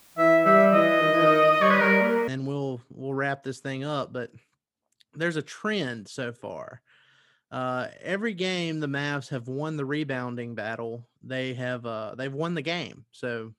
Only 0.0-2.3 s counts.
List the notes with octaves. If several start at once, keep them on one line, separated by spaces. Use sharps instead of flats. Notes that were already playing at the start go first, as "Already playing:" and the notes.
E3 E5
G3 E5
E3 D#5
D#3
E3
D#3
D#5
G3 C#5
B4
G3 A#4
A#3